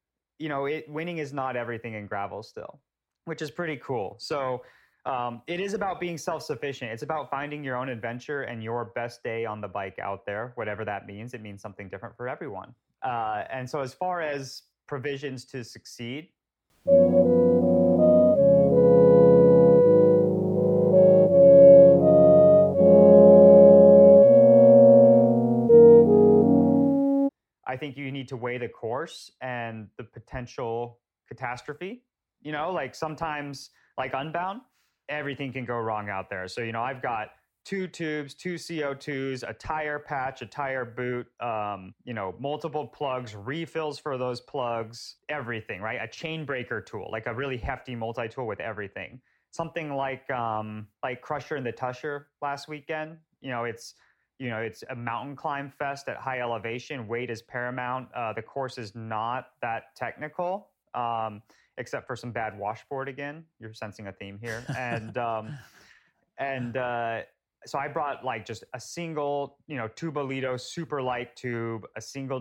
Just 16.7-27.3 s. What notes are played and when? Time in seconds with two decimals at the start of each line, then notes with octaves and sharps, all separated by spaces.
16.87 F#2 F3 B3 C#5
17.24 B4
17.61 C#5
17.97 D#5
18.34 F2 C#3 F3 G#3 C#5
18.71 B4
19.82 G#2 D#3 F#3
20.55 B4
20.91 C#5
21.28 F#2 C#3 F3 C#5
22.01 D#5
22.75 F#2 F3 G#3 C#5
24.22 B2 A#3
25.68 F#2 D#3 A#3 A#4
26.06 G#4
26.42 C#4